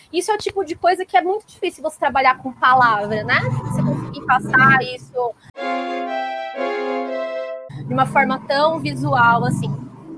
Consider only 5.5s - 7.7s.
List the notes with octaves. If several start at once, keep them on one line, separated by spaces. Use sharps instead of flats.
C4 F4 G#4 C#5 F5
E5 G5
C4 F4 G#4 C#5 F5
C5 E5